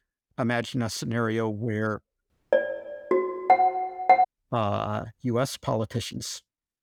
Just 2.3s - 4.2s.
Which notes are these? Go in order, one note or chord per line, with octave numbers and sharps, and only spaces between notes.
D5
F#4
F#5
F#5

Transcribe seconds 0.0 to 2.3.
imagine a scenario where